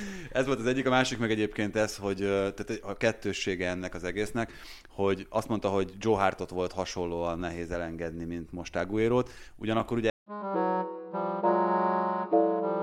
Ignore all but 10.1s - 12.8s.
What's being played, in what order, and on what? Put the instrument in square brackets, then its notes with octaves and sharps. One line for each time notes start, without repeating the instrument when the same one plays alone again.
[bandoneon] G#3
G3
[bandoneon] F#3 [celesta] E4 G#4 B4
[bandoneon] F3 G3
[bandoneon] F#3 G#3 [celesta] F4 A#4 D5 F5 A#5
[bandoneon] F#3 G#3 [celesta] E4 A4 D5 F5
[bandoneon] F3 G3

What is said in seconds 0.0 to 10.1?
ez volt az egyik, a másik meg egyébként ez, hogy tehát a kettőssége ennek az egésznek, hogy azt mondta, hogy Joe Hartot volt hasonlóan nehéz elengedni, mint most Aguero-t, ugyanakkor ugye